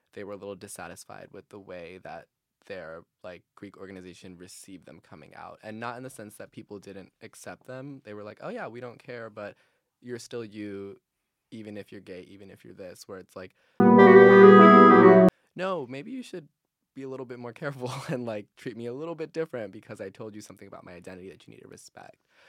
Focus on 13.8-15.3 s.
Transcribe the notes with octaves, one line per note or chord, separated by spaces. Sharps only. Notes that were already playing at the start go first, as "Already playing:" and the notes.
Already playing: A#2 G3 B3
A#2 G4
F#4
G4
B3
G#4
E4
F#3 G4
F#4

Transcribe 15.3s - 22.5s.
no, maybe you should be a little bit more careful and like treat me a little bit different because I told you something about my identity that you need to respect.